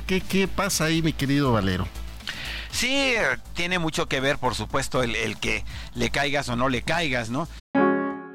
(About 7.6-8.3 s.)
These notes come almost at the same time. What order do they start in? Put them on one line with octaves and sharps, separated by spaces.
C#4 G#3 F#4